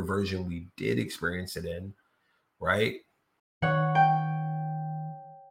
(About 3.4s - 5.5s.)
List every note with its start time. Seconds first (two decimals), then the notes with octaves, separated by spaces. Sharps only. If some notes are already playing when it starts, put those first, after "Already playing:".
3.62 D#3 C#5 F#5
3.95 G5